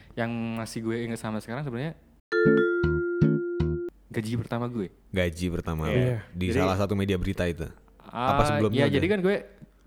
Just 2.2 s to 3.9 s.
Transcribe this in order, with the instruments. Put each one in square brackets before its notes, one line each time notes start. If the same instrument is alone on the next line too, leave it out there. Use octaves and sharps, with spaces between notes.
[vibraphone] F4 A4
[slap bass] D#3 A3 C#4
[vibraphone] F4
[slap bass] D#2
D#3 A3 C#4
D#2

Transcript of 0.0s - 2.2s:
yang masih gue inget sampai sekarang sebenarnya